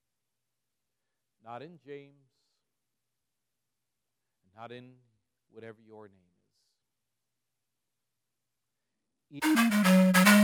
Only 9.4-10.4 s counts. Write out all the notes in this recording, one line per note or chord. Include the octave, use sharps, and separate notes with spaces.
D#4
A#3
G#3
F#3
F#3
G#3